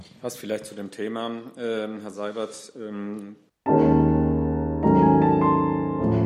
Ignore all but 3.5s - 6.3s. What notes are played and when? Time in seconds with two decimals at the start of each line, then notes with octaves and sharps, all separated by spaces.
3.66 D#2 D#3 G#3 C#4 A5
4.83 G#2 D#3 F#3 A3 C#4 A#5
5.02 G#5
5.22 A5
5.41 C6
5.99 A1 A2 F3